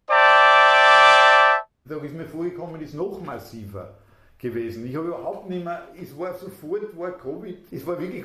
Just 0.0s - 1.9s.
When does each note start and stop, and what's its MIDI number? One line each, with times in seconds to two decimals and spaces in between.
0.11 1.58 72
0.11 1.58 74
0.11 1.58 76
0.11 1.58 79
0.11 1.58 81
0.11 1.58 86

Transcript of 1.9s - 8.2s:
da ist mir vorgekommen, ist noch massiver gewesen. Ich habe überhaupt nicht mehr, es war sofort, war Covid, es war wirklich